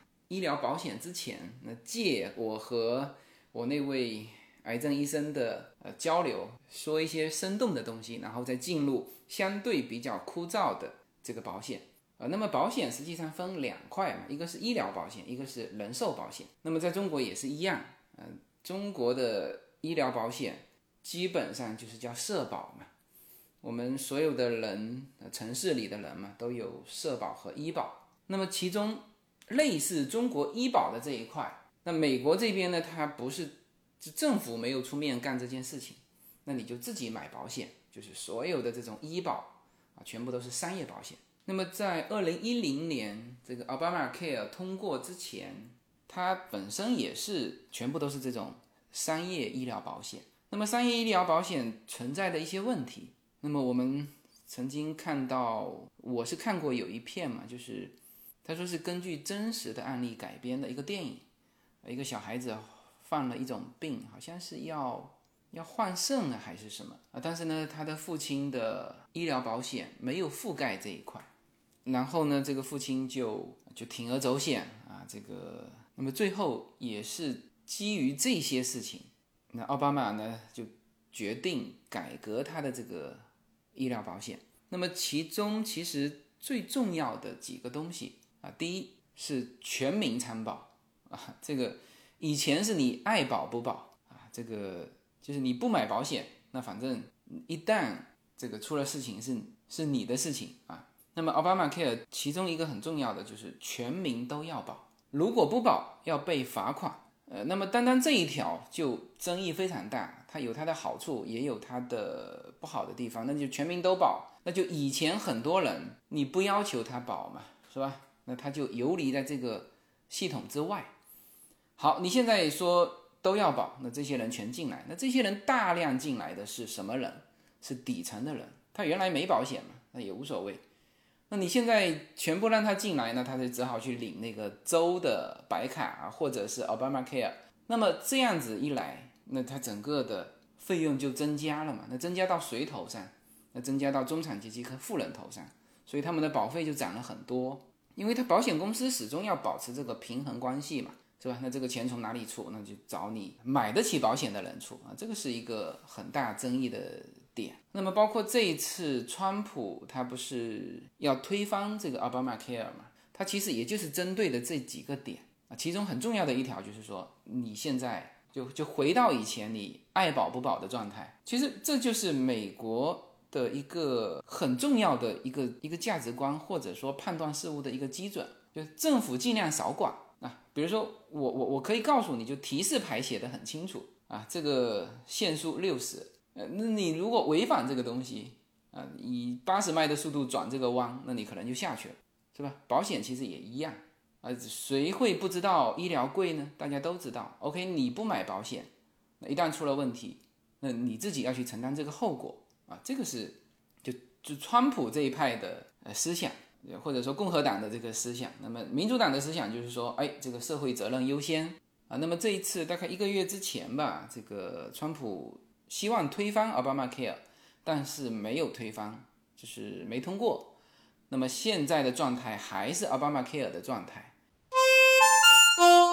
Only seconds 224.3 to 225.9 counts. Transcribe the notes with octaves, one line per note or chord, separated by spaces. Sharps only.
C5
A5
F6
F4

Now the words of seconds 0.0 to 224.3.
医疗保险之前，那借我和我那位癌症医生的呃交流，说一些生动的东西，然后再进入相对比较枯燥的这个保险啊。那么保险实际上分两块嘛，一个是医疗保险，一个是人寿保险。那么在中国也是一样，嗯，中国的医疗保险基本上就是叫社保嘛。我们所有的人，城市里的人嘛，都有社保和医保。那么其中类似中国医保的这一块，那美国这边呢，它不是，政府没有出面干这件事情，那你就自己买保险，就是所有的这种医保啊，全部都是商业保险。那么在二零一零年这个 Obama Care 通过之前，它本身也是全部都是这种商业医疗保险。那么商业医疗保险存在的一些问题。那么我们曾经看到，我是看过有一片嘛，就是他说是根据真实的案例改编的一个电影，一个小孩子犯了一种病，好像是要要换肾啊还是什么啊，但是呢，他的父亲的医疗保险没有覆盖这一块，然后呢，这个父亲就就铤而走险啊，这个那么最后也是基于这些事情，那奥巴马呢就决定改革他的这个。医疗保险，那么其中其实最重要的几个东西啊，第一是全民参保啊，这个以前是你爱保不保啊，这个就是你不买保险，那反正一旦这个出了事情是是你的事情啊。那么奥巴马 Care 其中一个很重要的就是全民都要保，如果不保要被罚款。呃，那么单单这一条就争议非常大，它有它的好处，也有它的不好的地方。那就全民都保，那就以前很多人你不要求他保嘛，是吧？那他就游离在这个系统之外。好，你现在说都要保，那这些人全进来，那这些人大量进来的是什么人？是底层的人，他原来没保险嘛，那也无所谓。那你现在全部让他进来呢，他就只好去领那个州的白卡啊，或者是 Obama Care。那么这样子一来，那它整个的费用就增加了嘛？那增加到谁头上？那增加到中产阶级和富人头上，所以他们的保费就涨了很多。因为他保险公司始终要保持这个平衡关系嘛，是吧？那这个钱从哪里出？那就找你买得起保险的人出啊，这个是一个很大争议的。点，那么包括这一次川普他不是要推翻这个 Obama Care 嘛？他其实也就是针对的这几个点啊，其中很重要的一条就是说，你现在就就回到以前你爱保不保的状态。其实这就是美国的一个很重要的一个一个价值观，或者说判断事物的一个基准，就是政府尽量少管啊。比如说，我我我可以告诉你就提示牌写的很清楚啊，这个限速六十，呃，那你如果违反这个东西啊，以八十迈的速度转这个弯，那你可能就下去了，是吧？保险其实也一样啊，谁会不知道医疗贵呢？大家都知道。OK，你不买保险，那一旦出了问题，那你自己要去承担这个后果。啊，这个是就就川普这一派的呃思想，或者说共和党的这个思想。那么民主党的思想就是说，哎，这个社会责任优先啊。那么这一次大概一个月之前吧，这个川普希望推翻 Obama Care，但是没有推翻，就是没通过。那么现在的状态还是 Obama Care 的状态，